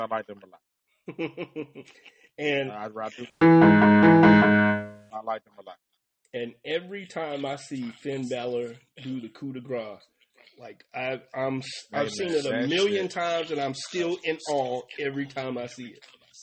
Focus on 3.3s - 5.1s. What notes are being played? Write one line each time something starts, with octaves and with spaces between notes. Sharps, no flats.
E3
G#2
G#2
E3
G#2
G#2